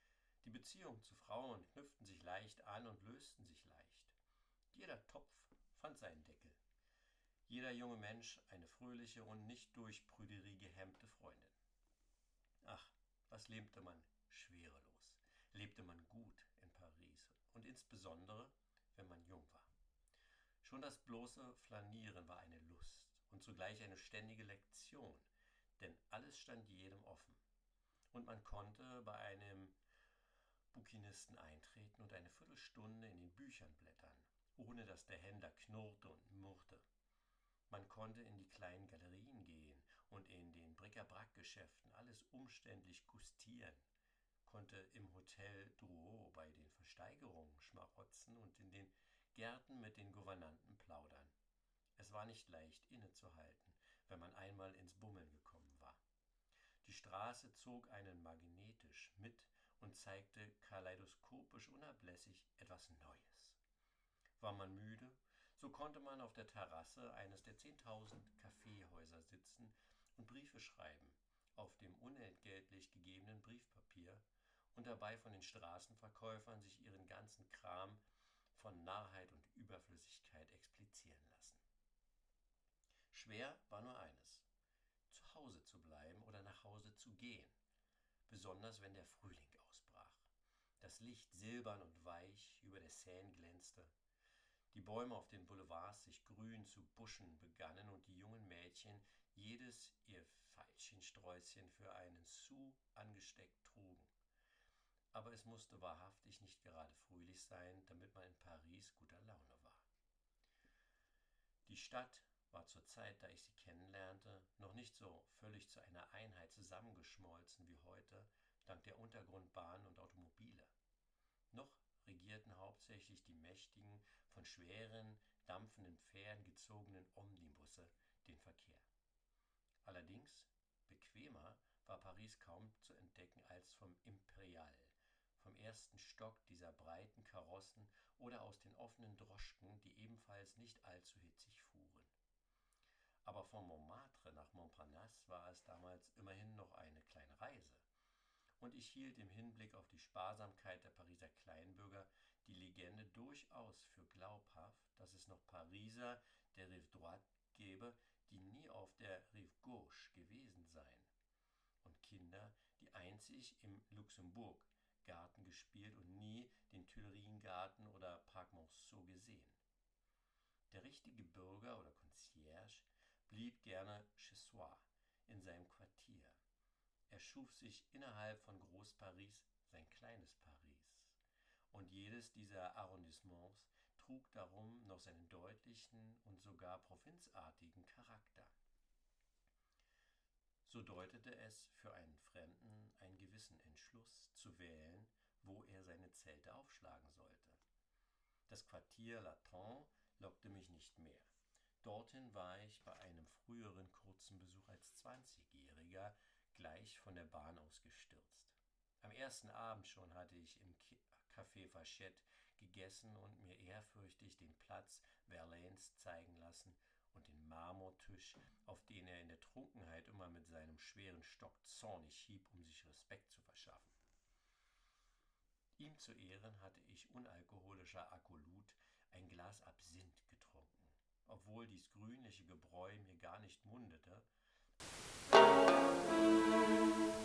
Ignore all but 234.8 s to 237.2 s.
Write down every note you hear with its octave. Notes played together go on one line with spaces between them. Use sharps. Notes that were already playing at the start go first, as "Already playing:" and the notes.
C#3 A3 C#4 A#4
F3
A3 E4